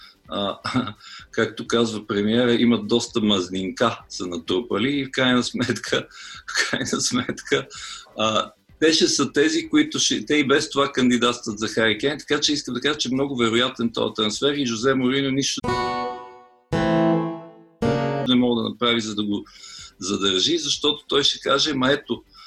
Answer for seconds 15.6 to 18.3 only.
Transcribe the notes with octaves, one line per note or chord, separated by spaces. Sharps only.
B3 D4 F#4
E3 A3 C4
C#3 F#3 A#3 D4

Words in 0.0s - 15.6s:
а, както казва премиера, имат доста мазнинка са натрупали и в крайна сметка, в крайна сметка а, те ще са тези, които ще, те и без това кандидатстват за Хари Кейн, така че искам да кажа, че е много вероятен този трансфер и Жозе Морино нищо